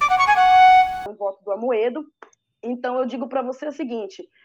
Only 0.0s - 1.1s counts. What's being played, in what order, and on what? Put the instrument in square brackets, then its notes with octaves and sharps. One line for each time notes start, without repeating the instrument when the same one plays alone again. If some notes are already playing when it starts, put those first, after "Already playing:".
[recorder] D6
F#5
C#6
G#5
F#5